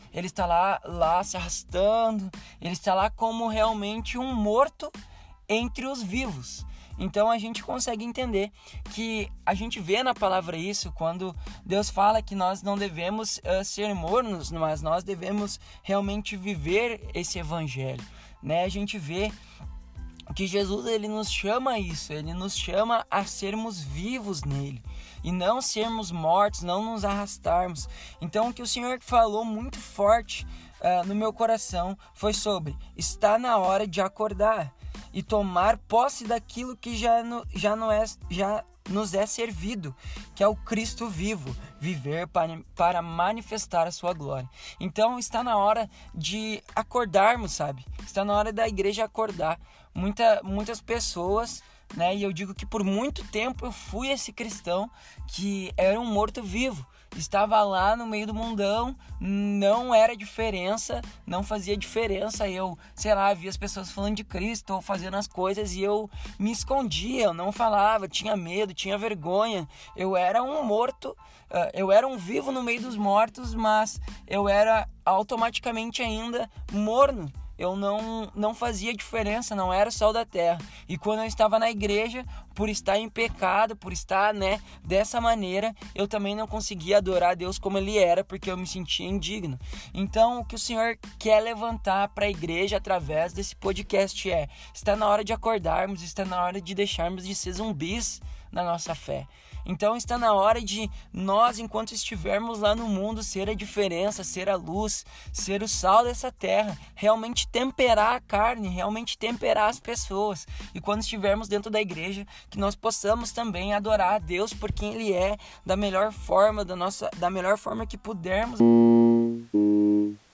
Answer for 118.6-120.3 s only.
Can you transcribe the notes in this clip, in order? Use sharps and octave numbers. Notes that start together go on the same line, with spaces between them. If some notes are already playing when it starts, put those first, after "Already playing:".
Already playing: A#2
G#2